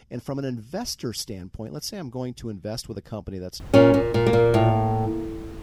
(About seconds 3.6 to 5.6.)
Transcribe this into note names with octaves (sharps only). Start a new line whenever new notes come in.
A#2 C#4
A#2
A#2
A#3
A#2
A2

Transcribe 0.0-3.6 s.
And from an investor standpoint, let's say I'm going to invest with a company that's